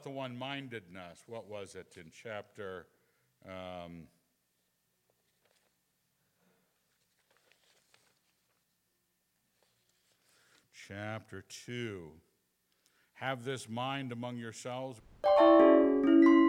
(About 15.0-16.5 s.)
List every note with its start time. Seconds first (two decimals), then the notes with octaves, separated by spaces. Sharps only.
15.24 D5 G5 C6
15.37 E4 D5 E5 A5 C#6
15.60 C#4 F#4 G#4
16.04 C#4 E4
16.22 C6 B6